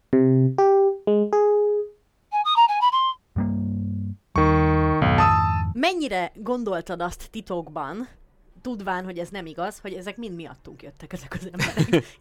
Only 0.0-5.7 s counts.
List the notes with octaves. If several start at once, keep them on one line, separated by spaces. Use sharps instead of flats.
C3
G4
G#3
G#4
G#5
D#6
A#5
G#5
B5
C6
G2 G3 A#3
D#2 D#3 G3 C#6
B1 F2 G#2 D#3
A5 D#6 E6